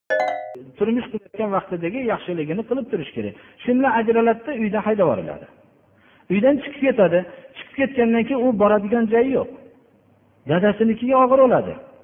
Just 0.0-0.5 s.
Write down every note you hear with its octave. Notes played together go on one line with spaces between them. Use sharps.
C5 D#5
F#5
F5